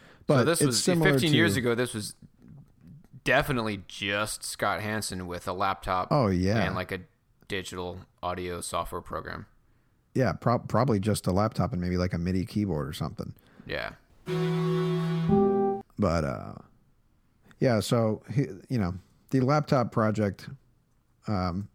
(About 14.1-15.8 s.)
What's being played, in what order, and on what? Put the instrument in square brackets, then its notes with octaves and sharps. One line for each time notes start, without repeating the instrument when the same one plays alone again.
[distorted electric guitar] E3 B4 [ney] F#4
[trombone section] B2 G4 [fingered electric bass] G#3